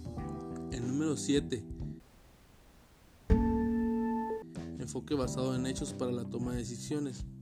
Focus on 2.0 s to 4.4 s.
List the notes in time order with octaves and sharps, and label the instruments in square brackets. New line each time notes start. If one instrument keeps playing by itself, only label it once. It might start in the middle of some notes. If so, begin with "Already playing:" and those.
[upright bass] A#3 C#4 [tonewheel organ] A4